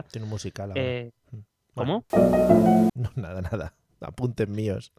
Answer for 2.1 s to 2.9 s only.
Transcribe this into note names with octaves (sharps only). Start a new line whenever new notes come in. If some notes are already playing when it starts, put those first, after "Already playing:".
D#5
B1 D5
D#5
A2 F3 E5
F#5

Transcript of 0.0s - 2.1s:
Tiene un musical ahora. eh, Bueno, ¿Cómo?